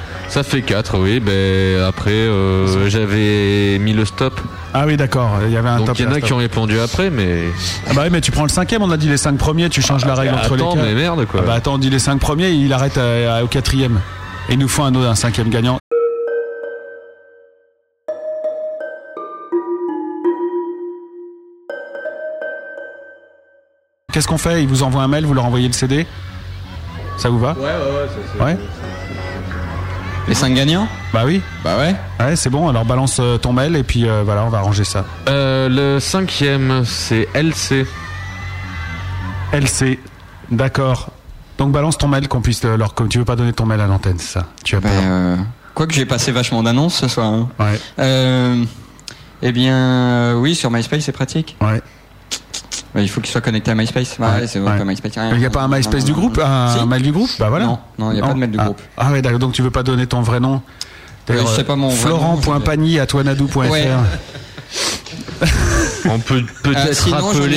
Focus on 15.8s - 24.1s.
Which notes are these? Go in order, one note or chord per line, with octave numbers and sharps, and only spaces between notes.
A#4
C#5
C#5
D#5
D#5
C#5
G#4
F4
D#4
F4
C#5
C#5
D#5
C#5
C#5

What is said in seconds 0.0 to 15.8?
Ça fait 4, oui. Ben, après, euh, j'avais mis le stop. Ah oui, d'accord, il y avait un Donc top. il y en a qui ont répondu après, mais. Ah bah oui, mais tu prends le cinquième, on a dit les cinq premiers, tu changes la règle entre attends, les mais quatre. merde, quoi. Ah bah attends, on dit les cinq premiers, il arrête à- à- au quatrième. Et il nous faut un, autre- un cinquième gagnant.